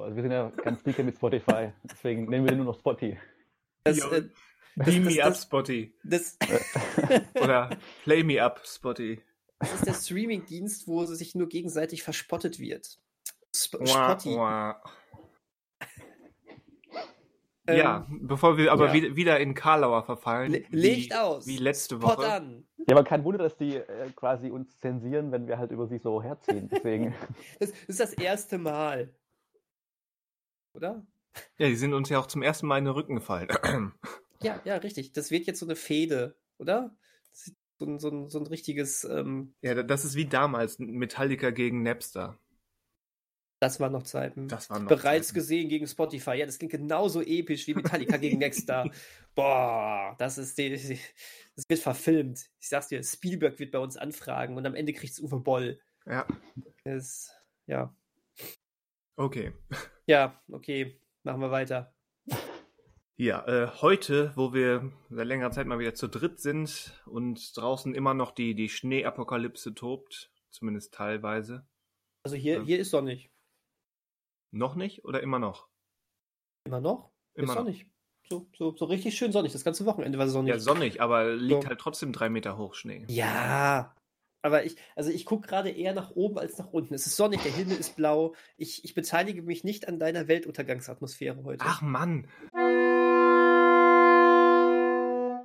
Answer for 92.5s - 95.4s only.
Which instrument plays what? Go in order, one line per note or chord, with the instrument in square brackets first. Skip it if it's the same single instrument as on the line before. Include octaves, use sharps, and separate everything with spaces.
[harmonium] B3 [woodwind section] F4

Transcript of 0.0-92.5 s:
Also wir sind ja ganz dicke mit Spotify. Deswegen nennen wir den nur noch Spotty. Das, äh, Beam me up, Spotty. Das, Oder Play me up, Spotty. Das ist der Streaming-Dienst, wo sich nur gegenseitig verspottet wird. Sp Spotty. Ja, ähm, bevor wir aber ja. wieder in Karlauer verfallen. Le legt wie, aus. Wie letzte Woche. Spot an. Ja, aber kein Wunder, dass die äh, quasi uns zensieren, wenn wir halt über sie so herziehen. Deswegen. das ist das erste Mal. Oder? Ja, die sind uns ja auch zum ersten Mal in den Rücken gefallen. ja, ja, richtig. Das wird jetzt so eine Fehde, oder? So ein, so ein, so ein richtiges. Ähm ja, das ist wie damals Metallica gegen Napster. Das waren noch Zeiten. Das waren noch Bereits Zeiten. gesehen gegen Spotify. Ja, das klingt genauso episch wie Metallica gegen Nextstar. Boah, das ist die, das wird verfilmt. Ich sag's dir, Spielberg wird bei uns anfragen und am Ende kriegt's Uwe Boll. Ja. Das, ja. Okay. Ja, okay. Machen wir weiter. Ja, äh, heute, wo wir seit längerer Zeit mal wieder zu dritt sind und draußen immer noch die, die Schneeapokalypse tobt, zumindest teilweise. Also hier, hier ist sonnig. Noch nicht oder immer noch? Immer noch? Immer ist sonnig. So, so, so richtig schön sonnig. Das ganze Wochenende war sonnig. Ja, sonnig, aber liegt so. halt trotzdem drei Meter hoch Schnee. Ja. Aber ich, also ich gucke gerade eher nach oben als nach unten. Es ist sonnig, der Himmel ist blau. Ich, ich beteilige mich nicht an deiner Weltuntergangsatmosphäre heute. Ach Mann.